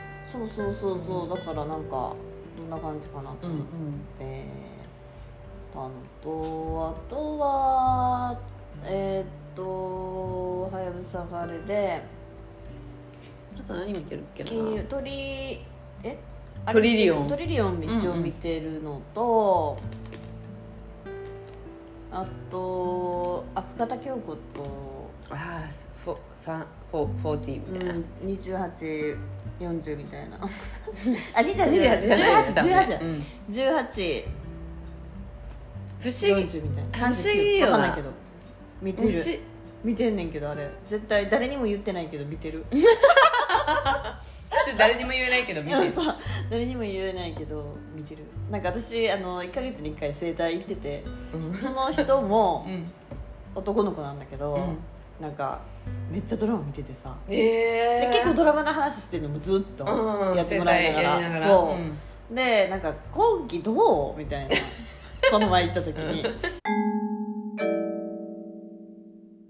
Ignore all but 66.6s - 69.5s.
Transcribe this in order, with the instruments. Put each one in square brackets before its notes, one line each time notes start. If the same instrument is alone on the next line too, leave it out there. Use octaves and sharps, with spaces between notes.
[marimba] G#3 A3 B3 G#4
F#3 E4 G4 A4 D5 D#5